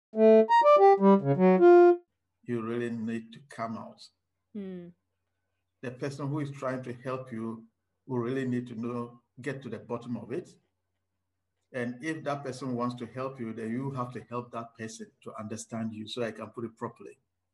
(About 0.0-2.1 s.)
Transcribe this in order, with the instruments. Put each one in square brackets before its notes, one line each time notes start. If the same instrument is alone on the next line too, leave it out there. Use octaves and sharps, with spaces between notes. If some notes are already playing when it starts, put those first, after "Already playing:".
[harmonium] A3
A#5
D5
G4
G3
C#3
F#3
F4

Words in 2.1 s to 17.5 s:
you really need to come out. Mm. The person who is trying to help you will really need to know, get to the bottom of it. And if that person wants to help you, then you have to help that person to understand you so I can put it properly.